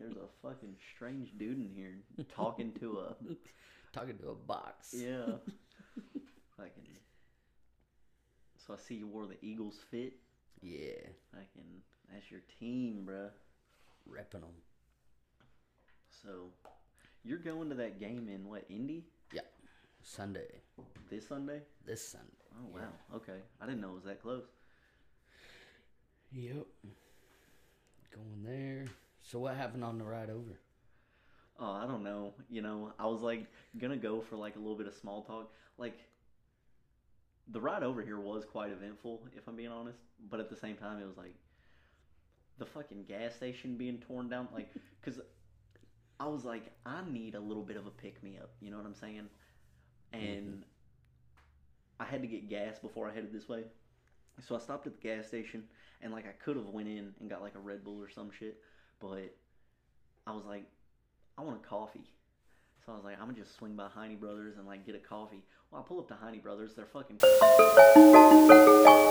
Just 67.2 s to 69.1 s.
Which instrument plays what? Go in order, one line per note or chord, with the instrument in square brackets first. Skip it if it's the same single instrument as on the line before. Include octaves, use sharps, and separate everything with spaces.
[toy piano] C5
E5 C6
A4
C#5 E5 G#5
D#4
F#4 A4 D#5 A5
D#4
A4 C#5 F#5
G#4
D#5 G#5 C#6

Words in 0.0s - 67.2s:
there's a fucking strange dude in here talking to a, Talking to a box. yeah. fucking. So I see you wore the Eagles fit. Yeah. Fucking, that's your team, bro. Repping them. So, you're going to that game in what, Indy? Yeah. Sunday. This Sunday? This Sunday. Oh, wow. Okay. I didn't know it was that close. Yep. Going there. So what happened on the ride over? Oh, I don't know. You know, I was like gonna go for like a little bit of small talk. Like the ride over here was quite eventful, if I'm being honest. But at the same time, it was like the fucking gas station being torn down. Like, cause I was like, I need a little bit of a pick me up. You know what I'm saying? Mm-hmm. And I had to get gas before I headed this way. So I stopped at the gas station and like I could have went in and got like a Red Bull or some shit, but I was like, I want a coffee. So I was like, I'm gonna just swing by Heine Brothers and like get a coffee. Well, I pull up to Heine Brothers, they're fucking